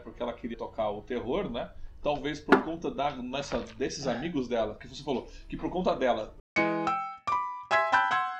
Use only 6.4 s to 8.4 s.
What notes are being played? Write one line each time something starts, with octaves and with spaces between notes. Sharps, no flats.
E3 G#3 D#5 C#7
G5 E6
B5 D6
E5 G#5 C6 E6 G#6 B6
G5 A5 B5 E6 F#6 G6
F#5 C6 E6 G#6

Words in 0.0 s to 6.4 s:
Porque ela queria tocar o terror, né? Talvez por conta da, nessa, desses amigos dela, que você falou, que por conta dela